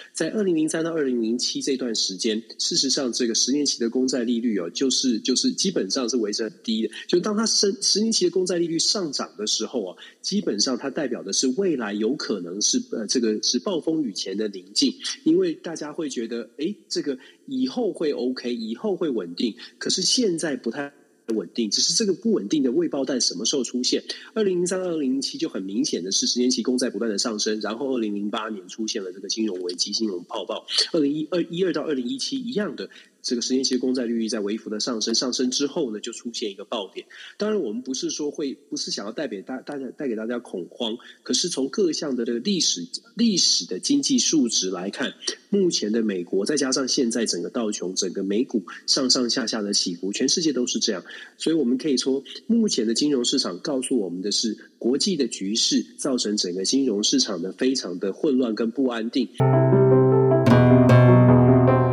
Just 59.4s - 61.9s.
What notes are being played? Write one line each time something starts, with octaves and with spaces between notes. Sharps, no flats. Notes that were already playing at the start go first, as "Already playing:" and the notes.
Already playing: C3 G3 C4 A4
E4
G3
C4
A4
E4
C3
E2 B2
C3
B2 C4
F#3
E2
C3
C4